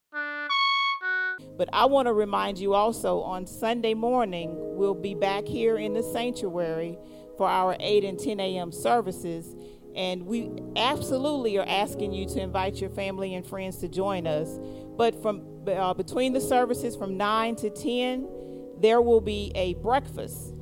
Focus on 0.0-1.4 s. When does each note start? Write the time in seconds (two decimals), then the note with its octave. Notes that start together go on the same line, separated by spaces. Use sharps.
0.14 D4
0.49 C#6
1.02 F#4